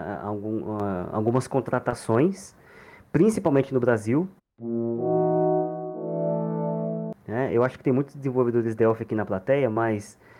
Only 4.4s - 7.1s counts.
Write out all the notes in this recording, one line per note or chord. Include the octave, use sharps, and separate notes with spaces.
A#2
E3 D#4 F#4
E3 A3 D4